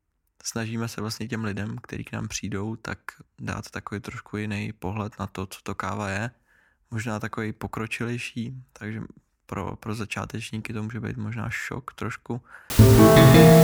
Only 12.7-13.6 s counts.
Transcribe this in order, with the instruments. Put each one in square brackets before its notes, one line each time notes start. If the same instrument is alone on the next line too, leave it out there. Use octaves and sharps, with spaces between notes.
[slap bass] A2 [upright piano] C3
[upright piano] E3 A3 E4
[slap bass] C3 [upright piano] E3
[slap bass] E3 [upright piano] A#3 E4